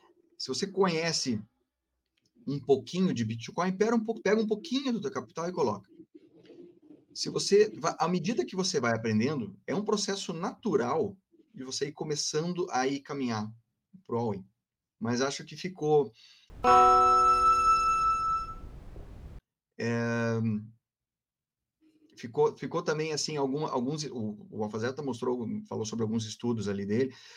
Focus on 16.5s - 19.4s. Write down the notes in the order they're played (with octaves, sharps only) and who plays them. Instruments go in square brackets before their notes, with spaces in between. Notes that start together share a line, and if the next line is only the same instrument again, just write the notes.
[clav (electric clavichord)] B3 F#4 [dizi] E6